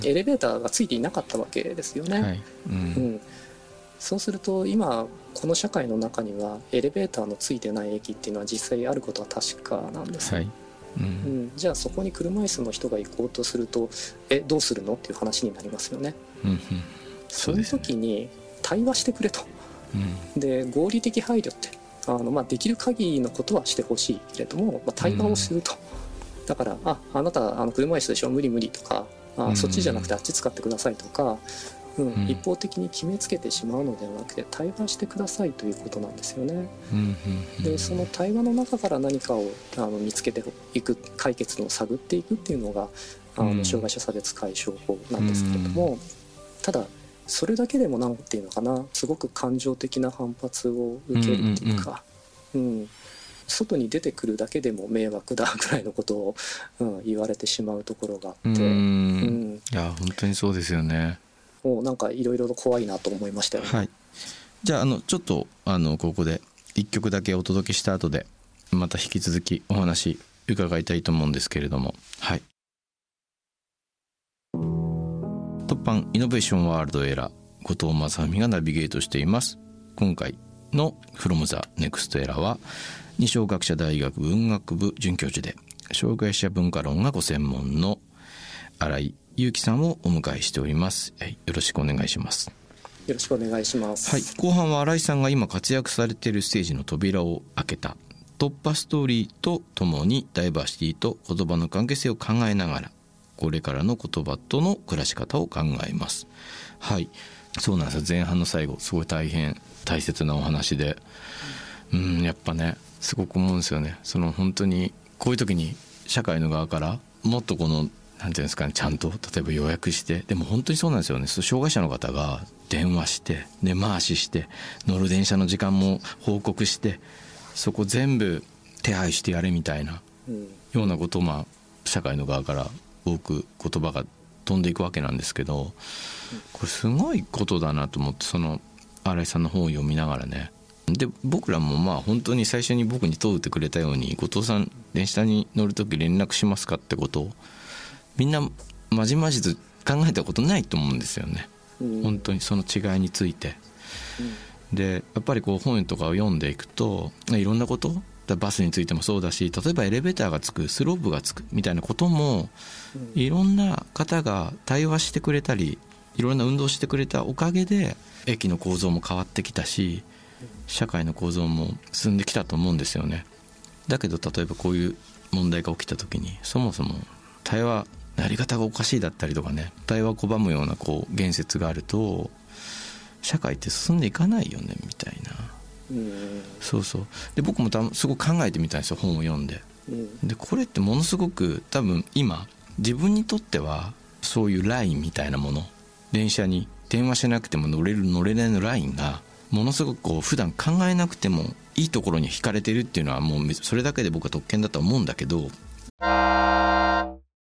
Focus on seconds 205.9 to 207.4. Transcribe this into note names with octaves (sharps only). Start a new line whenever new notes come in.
C2 C5 F5 A#5